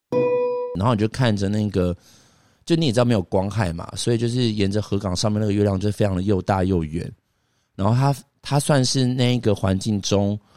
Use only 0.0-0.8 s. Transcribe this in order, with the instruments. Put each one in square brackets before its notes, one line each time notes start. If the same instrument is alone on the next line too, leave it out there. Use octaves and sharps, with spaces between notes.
[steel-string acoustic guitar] B4